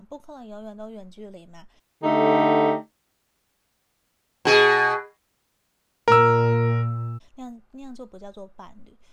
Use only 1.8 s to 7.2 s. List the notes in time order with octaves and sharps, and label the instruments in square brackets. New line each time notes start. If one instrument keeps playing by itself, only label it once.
[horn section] D3 A3 D#4 G4
[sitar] B2 G#4
[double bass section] A#2 [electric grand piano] A#4 E6